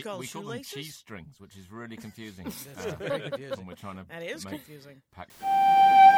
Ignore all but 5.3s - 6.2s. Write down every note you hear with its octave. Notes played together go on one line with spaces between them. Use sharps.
G5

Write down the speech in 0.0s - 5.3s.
call we call them cheese strings, which is really confusing. uh, very confusing. When we're trying to That is make confusing. Pack